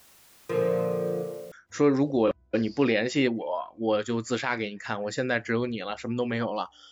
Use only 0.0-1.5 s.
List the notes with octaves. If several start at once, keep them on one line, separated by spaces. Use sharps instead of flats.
A#2 D3 F3 A#4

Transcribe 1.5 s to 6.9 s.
说如果你不联系我，我就自杀给你看。我现在只有你了，什么都没有了。